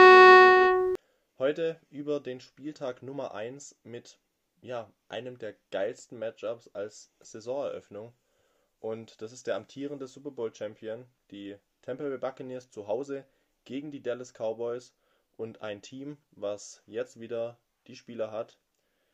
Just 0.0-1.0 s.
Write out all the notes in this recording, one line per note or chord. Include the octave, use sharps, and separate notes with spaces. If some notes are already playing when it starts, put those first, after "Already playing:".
Already playing: F#4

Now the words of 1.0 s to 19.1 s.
Heute über den Spieltag Nummer 1 mit ja, einem der geilsten Matchups als Saisoneröffnung. Und das ist der amtierende Super Bowl Champion, die Tampa Bay Buccaneers zu Hause gegen die Dallas Cowboys und ein Team, was jetzt wieder die Spieler hat,